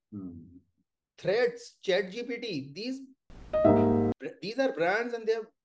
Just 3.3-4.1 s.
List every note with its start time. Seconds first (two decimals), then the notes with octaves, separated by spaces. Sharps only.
3.53 D#5
3.64 G#2 G3 A#3 D#4 E5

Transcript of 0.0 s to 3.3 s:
mm. threads chat gpt these